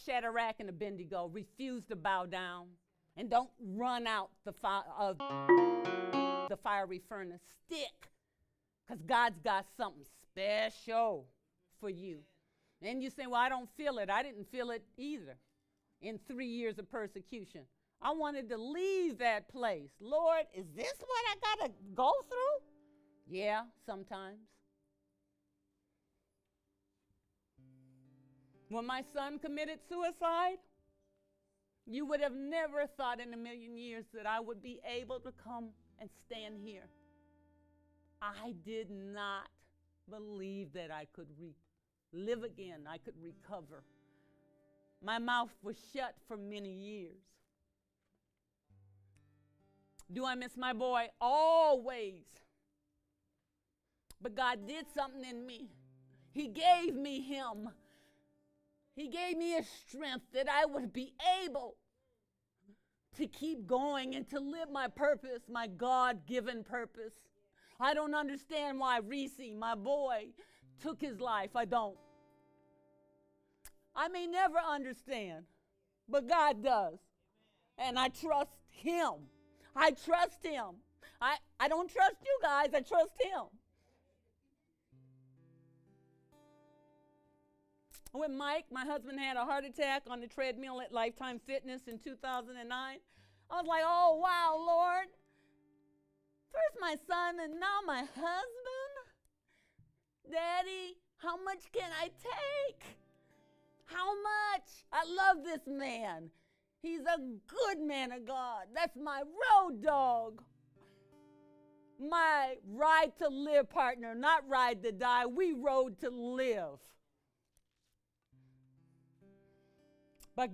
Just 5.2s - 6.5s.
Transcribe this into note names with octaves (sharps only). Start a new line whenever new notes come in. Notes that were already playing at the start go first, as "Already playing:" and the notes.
Already playing: C#4
C#3
F4
A#3 E4
F#3
C#4